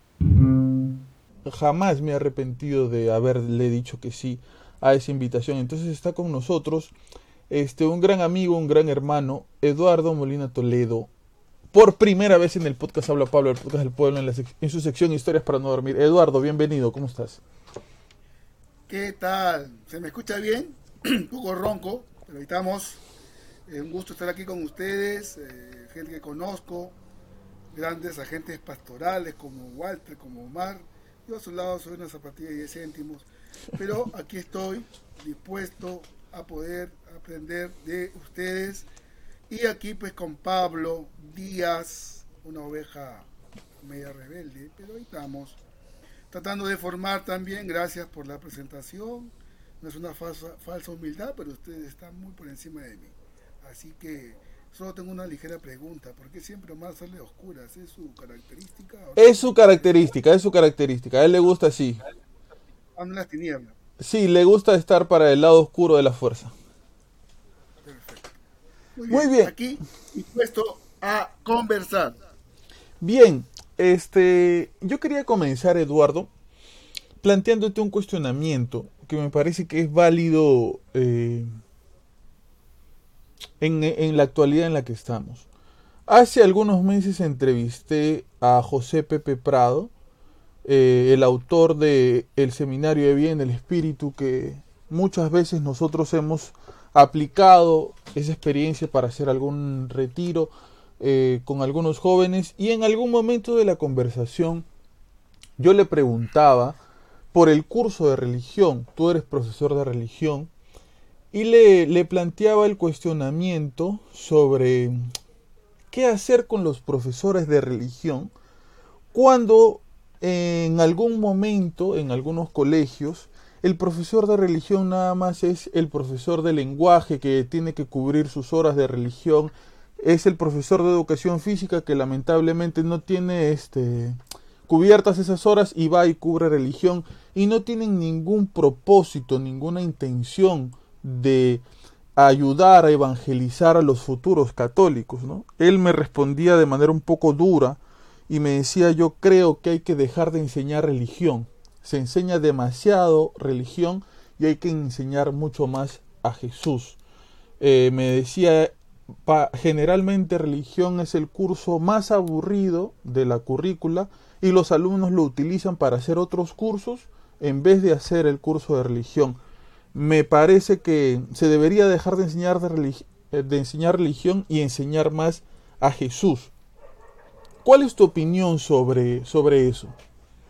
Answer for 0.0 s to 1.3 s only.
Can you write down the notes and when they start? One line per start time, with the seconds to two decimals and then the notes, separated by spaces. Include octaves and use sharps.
0.21 E2
0.26 G2
0.32 F2
0.37 C3